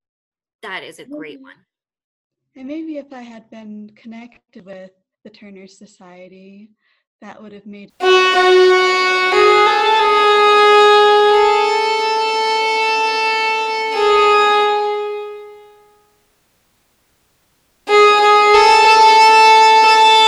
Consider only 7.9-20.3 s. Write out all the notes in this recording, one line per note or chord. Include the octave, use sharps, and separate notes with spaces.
F#4
F#4
G#4
A4
G#4
A4
G#4
G#4
G#4
A4
A4
A4